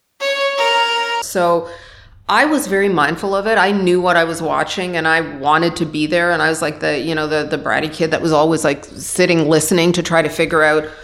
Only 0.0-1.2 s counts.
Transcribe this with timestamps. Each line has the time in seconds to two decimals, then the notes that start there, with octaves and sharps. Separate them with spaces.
0.21 C#5
0.57 A#4